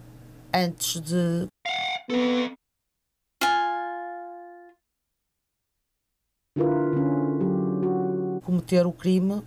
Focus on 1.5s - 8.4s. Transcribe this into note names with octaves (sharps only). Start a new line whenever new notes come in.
F5 F#5
B3 C4 A4
F4 G#5
D3 E4 F4 A#4 B4
D3 C#4
F#3 G4
F#4